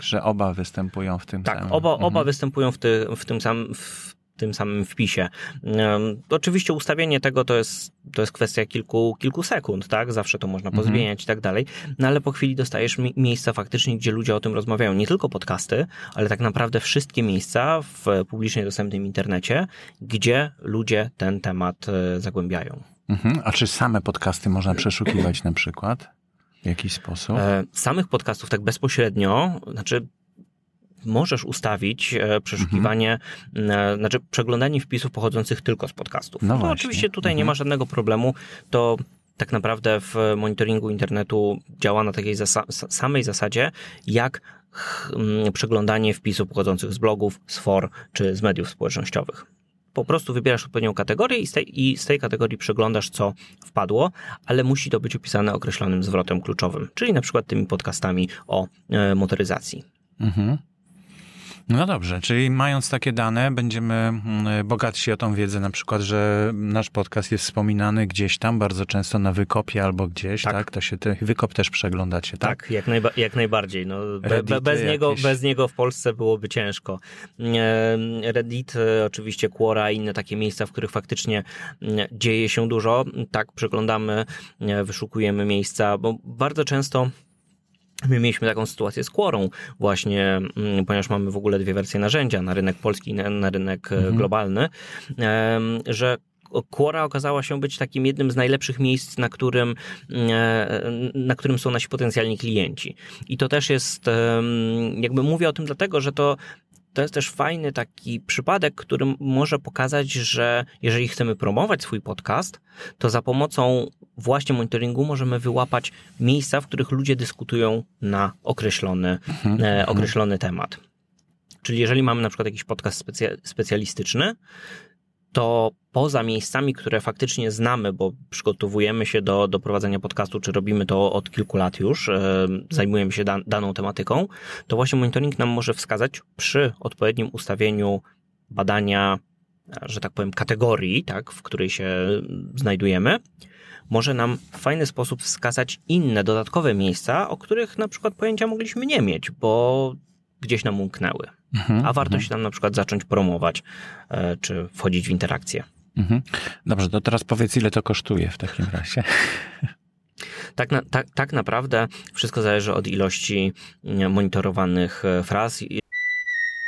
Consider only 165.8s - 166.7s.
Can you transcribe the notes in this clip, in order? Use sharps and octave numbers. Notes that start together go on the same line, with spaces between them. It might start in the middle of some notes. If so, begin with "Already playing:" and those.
B6
B6
A#6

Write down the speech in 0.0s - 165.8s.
Że oba występują w tym tak, samym. Tak, oba, oba mhm. występują w, ty, w tym samym, w tym samym wpisie. Oczywiście ustawienie tego to jest, to jest kwestia kilku, kilku sekund, tak? Zawsze to można mhm. pozmieniać mhm. i tak dalej. No ale po chwili dostajesz mi miejsca faktycznie, gdzie ludzie o tym rozmawiają. Nie tylko podcasty, ale tak naprawdę wszystkie miejsca w publicznie dostępnym internecie, gdzie ludzie ten temat e, zagłębiają. Mhm. A czy same podcasty można przeszukiwać na przykład? W jakiś sposób? E, samych podcastów tak bezpośrednio, znaczy możesz ustawić e, przeszukiwanie, mhm. znaczy przeglądanie wpisów pochodzących tylko z podcastów. No, no oczywiście tutaj mhm. nie ma żadnego problemu. To tak naprawdę w monitoringu internetu działa na takiej zasa samej zasadzie, jak przeglądanie wpisów pochodzących z blogów, z for czy z mediów społecznościowych. Po prostu wybierasz odpowiednią kategorię i z, tej, i z tej kategorii przeglądasz, co wpadło, ale musi to być opisane określonym zwrotem kluczowym, czyli na przykład tymi podcastami o e, motoryzacji. Mhm. No dobrze, czyli mając takie dane, będziemy mm, bogatsi o tą wiedzę, na przykład, że nasz podcast jest wspominany gdzieś tam, bardzo często na wykopie albo gdzieś, tak? tak? To się te, wykop też przeglądacie, tak? Tak, jak, najba jak najbardziej. No, be, bez, niego, bez niego w Polsce byłoby ciężko. Reddit, e, oczywiście Quora i inne takie miejsca, w których faktycznie mm, dzieje się dużo. Tak, przeglądamy, e, wyszukujemy miejsca, bo bardzo często My mieliśmy taką sytuację z Quorą właśnie, mm, ponieważ mamy w ogóle dwie wersje narzędzia na rynek polski i na, rynek e, mhm. globalny, że Quora okazała się być takim jednym z najlepszych miejsc, na którym, e, na którym są nasi potencjalni klienci. I to też jest, jakby mówię o tym dlatego, że to to jest też fajny taki przypadek, który może pokazać, że jeżeli chcemy promować swój podcast, to za pomocą właśnie monitoringu możemy wyłapać miejsca, w których ludzie dyskutują na określony, mhm. e, określony temat. Czyli jeżeli mamy na przykład jakiś podcast specja- specjalistyczny, to poza miejscami, które faktycznie znamy, bo przygotowujemy się do, do prowadzenia podcastu, czy robimy to od kilku lat już, e, zajmujemy się dan daną tematyką, to właśnie monitoring nam może wskazać przy odpowiednim ustawieniu badania, że tak powiem, kategorii, tak, w której się znajdujemy, może nam w fajny sposób wskazać inne, dodatkowe miejsca, o których na przykład pojęcia mogliśmy nie mieć, bo gdzieś nam umknęły. Mhm, A warto mhm. się tam na przykład zacząć promować, e, czy wchodzić w interakcję. Mhm. Dobrze, to teraz powiedz, ile to kosztuje w takim razie. Tak, na, tak, tak naprawdę wszystko zależy od ilości mm, monitorowanych e, fraz,